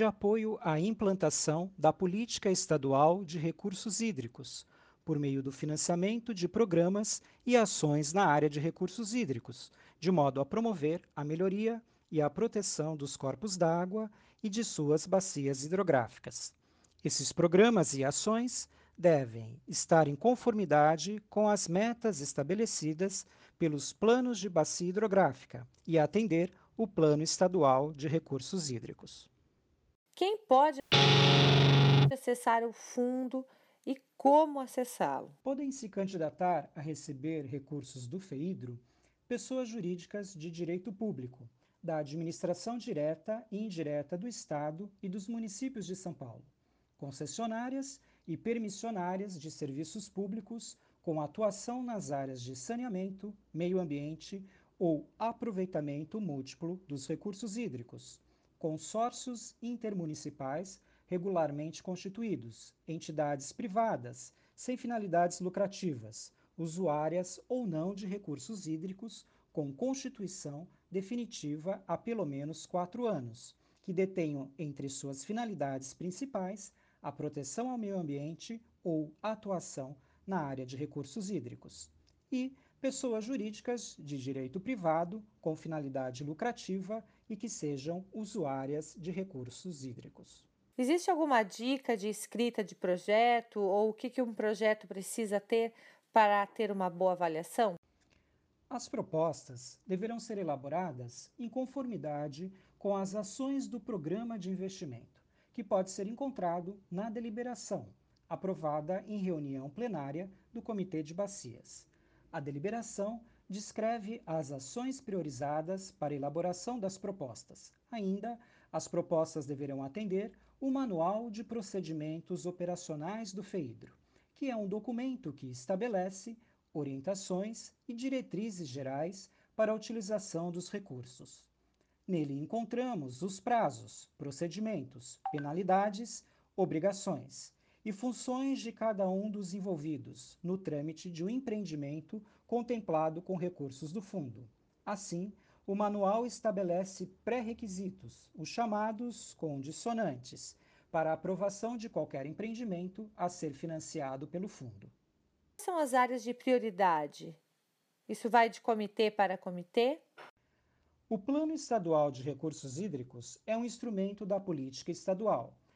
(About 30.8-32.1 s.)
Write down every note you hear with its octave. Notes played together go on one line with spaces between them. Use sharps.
C#3 F#3 G#4 A4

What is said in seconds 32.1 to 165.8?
acessar o fundo e como acessá-lo? Podem se candidatar a receber recursos do FEIDRO pessoas jurídicas de direito público, da administração direta e indireta do Estado e dos municípios de São Paulo, concessionárias e permissionárias de serviços públicos com atuação nas áreas de saneamento, meio ambiente ou aproveitamento múltiplo dos recursos hídricos, consórcios intermunicipais regularmente constituídos, entidades privadas, sem finalidades lucrativas, usuárias ou não de recursos hídricos, com constituição definitiva há pelo menos quatro anos, que detenham entre suas finalidades principais a proteção ao meio ambiente ou atuação na área de recursos hídricos, e pessoas jurídicas de direito privado com finalidade lucrativa e que sejam usuárias de recursos hídricos. Existe alguma dica de escrita de projeto ou o que, que um projeto precisa ter para ter uma boa avaliação? As propostas deverão ser elaboradas em conformidade com as ações do programa de investimento, que pode ser encontrado na deliberação, aprovada em reunião plenária do Comitê de Bacias. A deliberação descreve as ações priorizadas para elaboração das propostas. Ainda, as propostas deverão atender o Manual de Procedimentos Operacionais do FEIDRO, que é um documento que estabelece orientações e diretrizes gerais para a utilização dos recursos. Nele encontramos os prazos, procedimentos, penalidades, obrigações e funções de cada um dos envolvidos no trâmite de um empreendimento contemplado com recursos do fundo. Assim, o manual estabelece pré-requisitos, os chamados condicionantes, para a aprovação de qualquer empreendimento a ser financiado pelo fundo. Quais são as áreas de prioridade? Isso vai de comitê para comitê? O Plano Estadual de Recursos Hídricos é um instrumento da política estadual